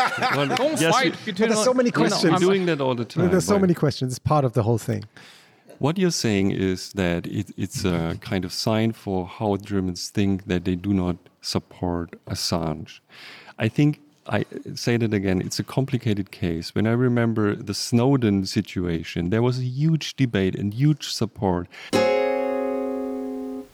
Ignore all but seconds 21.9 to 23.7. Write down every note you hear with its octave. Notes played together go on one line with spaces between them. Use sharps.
C4 F#4 G#4 C#5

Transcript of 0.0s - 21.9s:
One- Don't yes, fight we- between. there's so many questions. We're I'm- doing that all the time. There's so many questions. It's part of the whole thing. What you're saying is that it, it's a kind of sign for how Germans think that they do not support Assange. I think I say that again. It's a complicated case. When I remember the Snowden situation, there was a huge debate and huge support,